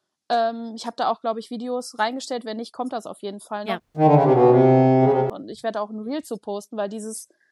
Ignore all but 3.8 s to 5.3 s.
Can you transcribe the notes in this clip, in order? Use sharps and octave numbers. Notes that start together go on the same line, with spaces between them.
D#3
D3
C#3
C3
B2
C3
C#3
C3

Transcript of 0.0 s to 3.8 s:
Ähm, ich habe da auch, glaube ich, Videos reingestellt. Wenn nicht, kommt das auf jeden Fall noch.